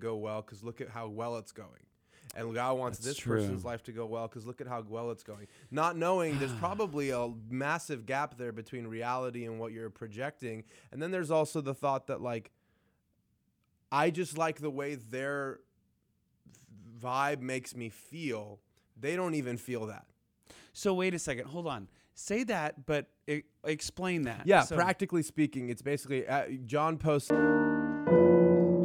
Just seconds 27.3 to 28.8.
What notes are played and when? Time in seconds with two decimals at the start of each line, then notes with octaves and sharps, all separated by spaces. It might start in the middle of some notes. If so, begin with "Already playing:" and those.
Already playing: D#2 D#3 A#3 D4
28.07 F#1 F2 F3 B4